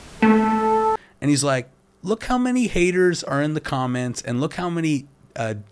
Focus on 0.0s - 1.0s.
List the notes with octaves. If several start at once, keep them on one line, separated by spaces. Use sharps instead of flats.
A3 A4